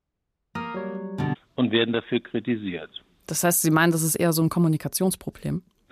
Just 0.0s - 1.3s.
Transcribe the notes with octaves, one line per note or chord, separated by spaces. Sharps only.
A#3 A#5 D#6 F6
F#3 G3 C#5
B2 D3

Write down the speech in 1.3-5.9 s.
und werden dafür kritisiert. Das heißt, Sie meinen, das ist eher so ein Kommunikationsproblem?